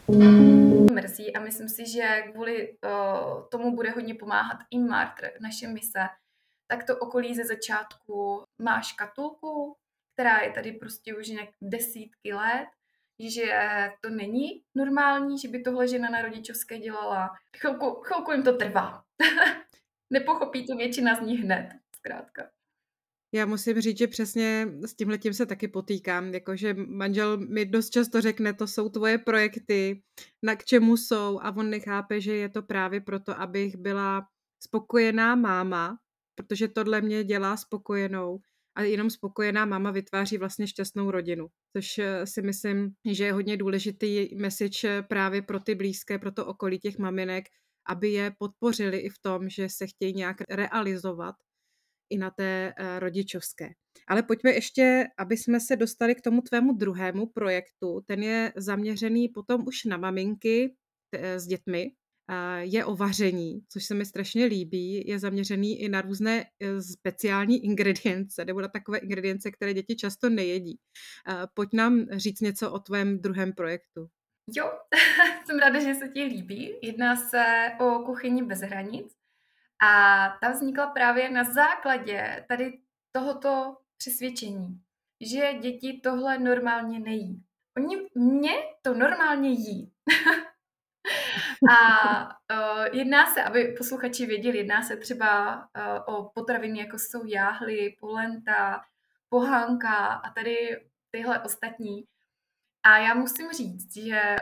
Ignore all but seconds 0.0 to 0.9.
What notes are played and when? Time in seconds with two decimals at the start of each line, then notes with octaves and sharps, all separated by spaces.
0.08 G#3
0.39 C#4
0.71 G#3